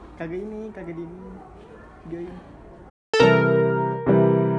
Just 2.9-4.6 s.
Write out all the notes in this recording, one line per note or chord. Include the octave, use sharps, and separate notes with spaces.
A4
C3 E3 G3 A#4
C3 E3 G3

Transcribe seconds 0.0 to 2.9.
Kagak ini, kagak di ini. Dia ini.